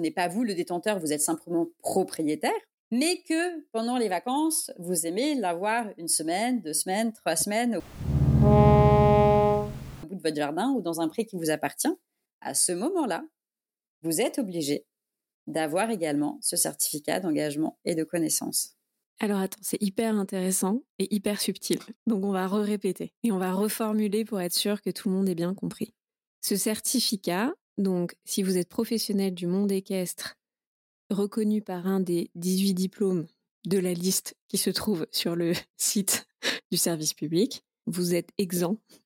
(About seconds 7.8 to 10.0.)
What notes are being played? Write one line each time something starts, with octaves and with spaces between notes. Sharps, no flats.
F1 D2
G#3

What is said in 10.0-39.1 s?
bout de votre jardin ou dans un pré qui vous appartient, à ce moment-là, vous êtes obligé d'avoir également ce certificat d'engagement et de connaissance. Alors attends, c'est hyper intéressant et hyper subtil. Donc on va re-répéter et on va reformuler pour être sûr que tout le monde ait bien compris. Ce certificat, donc si vous êtes professionnel du monde équestre, reconnu par un des 18 diplômes de la liste qui se trouve sur le site du service public, vous êtes exempt